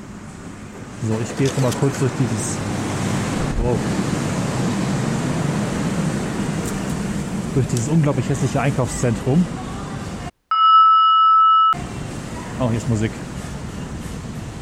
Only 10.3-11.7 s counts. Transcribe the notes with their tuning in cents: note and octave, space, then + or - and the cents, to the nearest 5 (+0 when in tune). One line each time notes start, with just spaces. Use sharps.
E6 -15